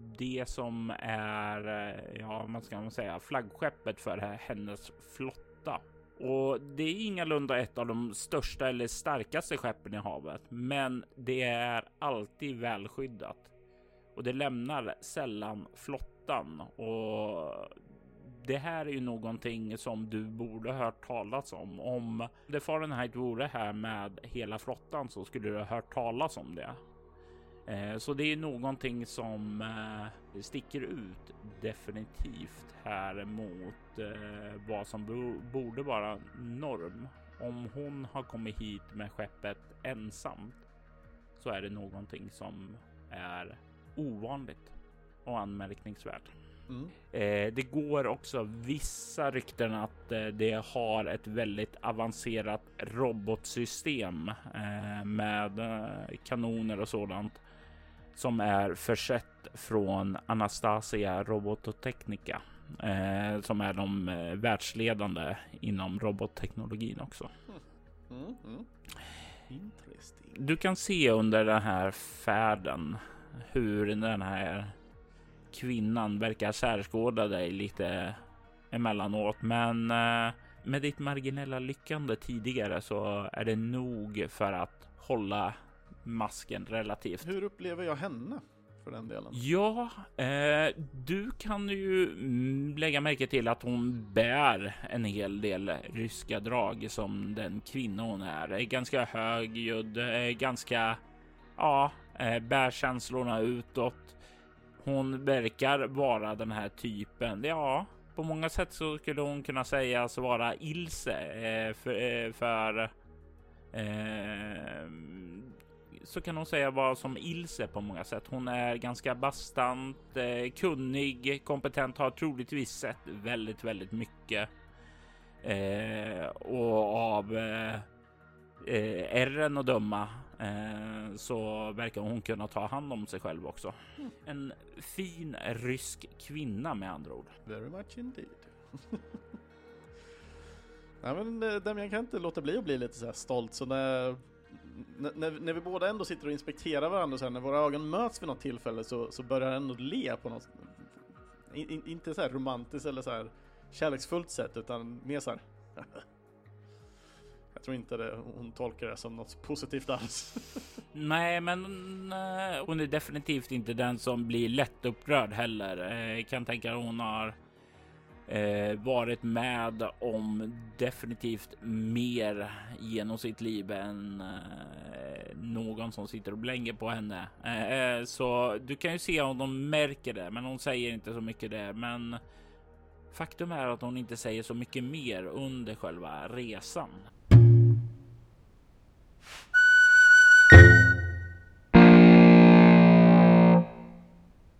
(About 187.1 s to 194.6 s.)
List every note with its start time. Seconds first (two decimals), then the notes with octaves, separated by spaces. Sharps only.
187.31 A#2 C#4
189.54 F#6
190.50 F2 A2 A#6
191.75 F3 A#3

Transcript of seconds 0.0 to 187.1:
det som är, eh, ja, man ska man säga flaggskeppet för hennes flotta. Och det är ingalunda ett av de största eller starkaste skeppen i havet, men det är alltid välskyddat och det lämnar sällan flottan och det här är ju någonting som du borde ha hört talas om. Om The Fahrenheit vore här med hela flottan så skulle du ha hört talas om det. Eh, så det är någonting som eh, sticker ut definitivt här mot eh, vad som borde vara norm. Om hon har kommit hit med skeppet ensamt så är det någonting som är ovanligt och anmärkningsvärt. Mm. Det går också vissa rykten att det har ett väldigt avancerat robotsystem med kanoner och sådant som är försett från Anastasia Robototechnica eh, som är de eh, världsledande inom robotteknologin också. Mm. Mm. Du kan se under den här färden hur den här kvinnan verkar särskåda dig lite emellanåt. Men eh, med ditt marginella lyckande tidigare så är det nog för att hålla masken relativt. Hur upplever jag henne? För den delen. Ja, eh, du kan ju lägga märke till att hon bär en hel del ryska drag som den kvinna hon är. är ganska högljudd, ganska, ja, eh, bär känslorna utåt. Hon verkar vara den här typen. Ja, på många sätt så skulle hon kunna sägas vara Ilse eh, för, eh, för eh, så kan hon säga vara som Ilse på många sätt. Hon är ganska bastant, eh, kunnig, kompetent, har troligtvis sett väldigt, väldigt mycket. Eh, och av eh, eh, ärren att döma eh, så verkar hon kunna ta hand om sig själv också. Mm. En fin rysk kvinna med andra ord. Very much indeed. Nej men eh, Demian kan inte låta bli att bli lite så här stolt så när, när, när vi båda ändå sitter och inspekterar varandra sen när våra ögon möts vid något tillfälle så, så börjar han ändå le på något in, inte så här romantiskt eller så här kärleksfullt sätt utan mer så här Jag tror inte det, hon tolkar det som något positivt alls. Nej, men eh, hon är definitivt inte den som blir lätt upprörd heller. Eh, jag kan tänka att hon har eh, varit med om definitivt mer genom sitt liv än eh, någon som sitter och blänger på henne. Eh, eh, så du kan ju se om de märker det, men hon säger inte så mycket det. Men Faktum är att hon inte säger så mycket mer under själva resan.